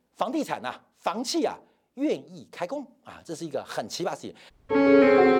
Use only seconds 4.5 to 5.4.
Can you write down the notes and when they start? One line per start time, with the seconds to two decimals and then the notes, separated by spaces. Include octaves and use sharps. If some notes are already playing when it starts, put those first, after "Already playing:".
4.70 C#4 A4
4.86 G#4
5.02 C4 G#4
5.18 F#4